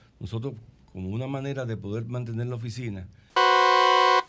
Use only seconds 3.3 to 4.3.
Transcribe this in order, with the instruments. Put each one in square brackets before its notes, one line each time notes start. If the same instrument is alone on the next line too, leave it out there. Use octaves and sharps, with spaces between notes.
[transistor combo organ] F#4 B4 C5